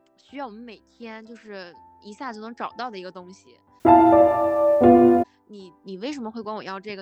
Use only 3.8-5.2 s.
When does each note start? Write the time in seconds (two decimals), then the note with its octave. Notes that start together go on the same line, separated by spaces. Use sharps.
3.85 E4 F5 A5
4.12 D5
4.81 B3 F4